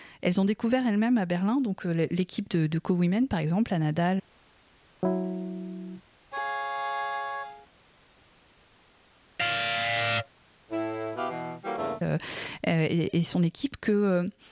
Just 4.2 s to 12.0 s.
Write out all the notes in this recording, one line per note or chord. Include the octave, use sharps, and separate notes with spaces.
F#3 E4
G#4 C#5 F5
D5 F5
A2 E4
B2 B3 E4 G4 F5
B2 E3
E3 G3 A#3 C#4 F#4 A4
E2 G2 C#3 A3 A#3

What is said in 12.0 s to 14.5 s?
euh, euh, et, son équipe, que